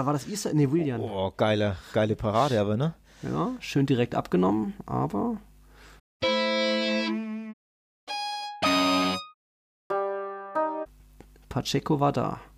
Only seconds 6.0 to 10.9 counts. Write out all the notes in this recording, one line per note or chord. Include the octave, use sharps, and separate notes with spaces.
A3 E4 C5
G#5
F#2 C#4 D#5 D#6
G3
D#4